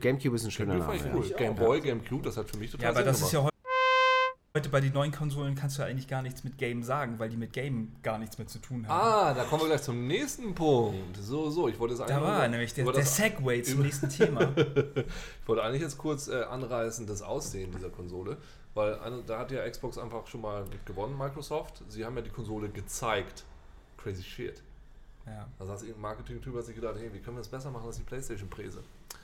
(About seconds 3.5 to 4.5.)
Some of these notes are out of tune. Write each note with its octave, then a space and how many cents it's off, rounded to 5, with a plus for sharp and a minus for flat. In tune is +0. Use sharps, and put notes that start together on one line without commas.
C5 -20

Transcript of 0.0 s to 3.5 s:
Gamecube ist ein schöner Gamecube Name. Ja. cool. Game Boy, Gamecube, das hat für mich total Ja, aber Sinn das ist ja gemacht.